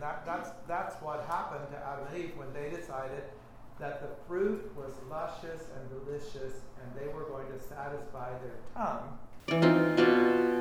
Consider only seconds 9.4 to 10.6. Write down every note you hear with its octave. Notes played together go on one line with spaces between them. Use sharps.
E3 D5
C4 D#4 F4
B2 F4 D5